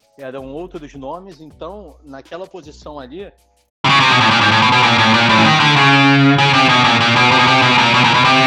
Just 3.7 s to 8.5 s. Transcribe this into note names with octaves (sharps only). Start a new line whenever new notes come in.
C3
C#3
C3
B2
A2
A#2
G#2
A2
B2
B2
A#2
A2
A#2
A2
E3
D#3
D3
C#3
C#3
C3
B2
A#2
A#2
B2
C3
B2
C3
B2
A#2
B2
A#2
B2
C3